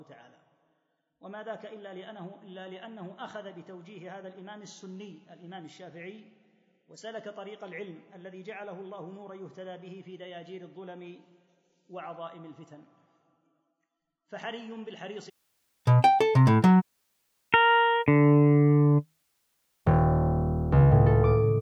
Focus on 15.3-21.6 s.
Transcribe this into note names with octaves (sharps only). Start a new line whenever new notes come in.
B2
G5
A4
C3
A2
F#3
A#4
D3
D#1
C#2
A2
A4
D6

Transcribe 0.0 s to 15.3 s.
تعالى. وما ذاك إلا لأنه, إلا لأنه أخذ بتوجيه هذا الإمام السني الإمام الشافعي وسلك طريق العلم الذي جعله الله نورا يهتدى به في دياجير الظلم وعظائم الفتن. فحري بالحريص